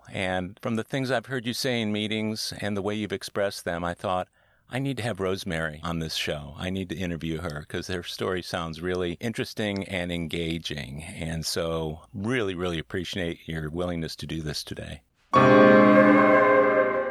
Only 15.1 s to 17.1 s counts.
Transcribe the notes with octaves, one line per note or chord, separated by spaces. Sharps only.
A#1 C3 G#3 D4 C5 C#6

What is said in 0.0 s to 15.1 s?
And from the things I've heard you say in meetings and the way you've expressed them, I thought, I need to have Rosemary on this show. I need to interview her because her story sounds really interesting and engaging. And so, really, really appreciate your willingness to do this today.